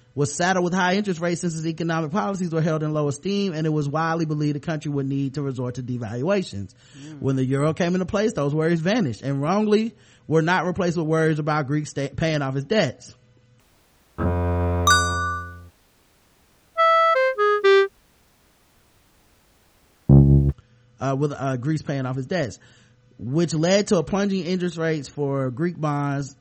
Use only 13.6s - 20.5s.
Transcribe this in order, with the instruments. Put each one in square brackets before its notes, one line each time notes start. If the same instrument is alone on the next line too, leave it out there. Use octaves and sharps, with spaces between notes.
[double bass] F2
[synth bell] D6 F#6
[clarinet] E5
C5
G#4
G4
[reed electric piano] C#2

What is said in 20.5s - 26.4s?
Uh, with, uh, Greece paying off its debts. Which led to a plunging interest rates for Greek bonds.